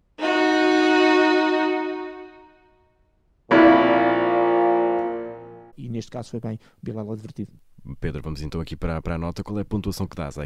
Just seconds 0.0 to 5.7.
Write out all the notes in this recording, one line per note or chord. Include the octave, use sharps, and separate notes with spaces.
D#4 F#4
A#1 A#2 F3 C4 E4 D5